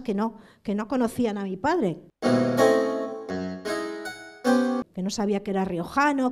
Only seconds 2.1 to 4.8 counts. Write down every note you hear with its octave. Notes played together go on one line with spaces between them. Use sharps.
D#2 G#2 B2 D#3 E3
A3 C4 C#4 E4 D#5 G#5
F#2
G#3 D#4 E4
F#5
B3 C#4 G4 C5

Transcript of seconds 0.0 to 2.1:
que no, que no conocían a mi padre,